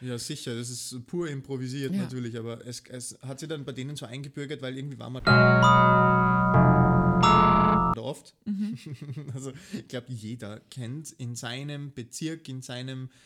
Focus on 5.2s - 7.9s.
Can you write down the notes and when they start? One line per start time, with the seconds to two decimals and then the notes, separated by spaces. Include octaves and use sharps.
5.27 B2 F#3 G#3 D#5 F6
5.63 B5 D#6
6.54 F1
7.23 G#3 A4 A#5 D6 E6